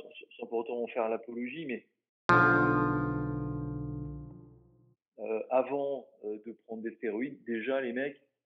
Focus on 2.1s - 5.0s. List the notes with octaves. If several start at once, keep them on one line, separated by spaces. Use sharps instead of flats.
B1 D3 F3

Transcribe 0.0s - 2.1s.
sans pour autant en faire l'apologie, mais